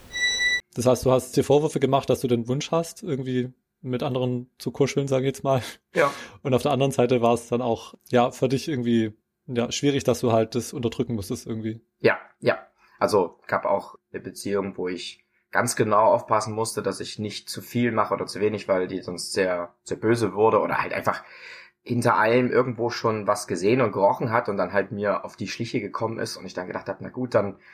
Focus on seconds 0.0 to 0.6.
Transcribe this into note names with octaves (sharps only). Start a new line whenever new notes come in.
B6